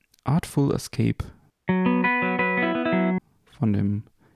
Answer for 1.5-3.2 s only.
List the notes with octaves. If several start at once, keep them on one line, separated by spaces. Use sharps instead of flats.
F#3
B3
B3 B4
F#3
F#3 B4
B3
E4
B3
E4
F#3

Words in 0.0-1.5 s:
Artful Escape